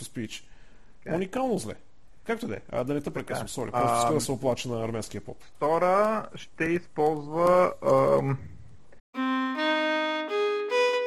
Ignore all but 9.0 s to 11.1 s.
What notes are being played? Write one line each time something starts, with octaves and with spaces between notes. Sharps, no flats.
C4
D#4
G#4
B4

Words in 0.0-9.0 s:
спич. Okay. Уникално зле. Както да е. А да не те прекъсвам, сори. Просто иска да се оплача на армейския поп. Втора ще използва ам,